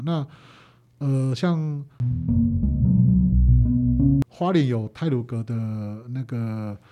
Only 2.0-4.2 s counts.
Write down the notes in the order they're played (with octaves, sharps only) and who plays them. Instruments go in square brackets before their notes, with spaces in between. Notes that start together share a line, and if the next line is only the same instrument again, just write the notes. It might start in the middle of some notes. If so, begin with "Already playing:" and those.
Already playing: [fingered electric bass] B2
E2
F#1 A#3
F#1
C#2 G#3
B2 F#3
B2
F#3
C#2
B1
B2
B2 B3
B1
C#3 C#4